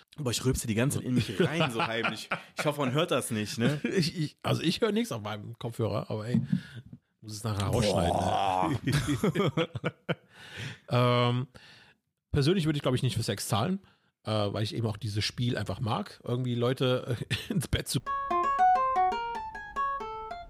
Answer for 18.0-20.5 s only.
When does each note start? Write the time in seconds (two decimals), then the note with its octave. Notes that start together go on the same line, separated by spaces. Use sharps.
18.06 C#5
18.30 F4
18.43 C#5
18.59 F#5
18.75 C5
18.96 F#4
19.12 A#4
19.35 A5
19.55 G#5
19.76 C#5
20.00 A4
20.31 F5